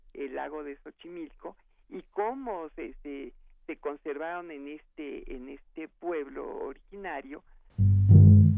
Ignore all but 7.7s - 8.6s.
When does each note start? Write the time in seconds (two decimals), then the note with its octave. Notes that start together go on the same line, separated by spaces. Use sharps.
7.78 G1
8.09 G2 D#3 G#3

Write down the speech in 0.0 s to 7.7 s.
el lago de Xochimilco y cómo se, se, se conservaron en este en este pueblo originario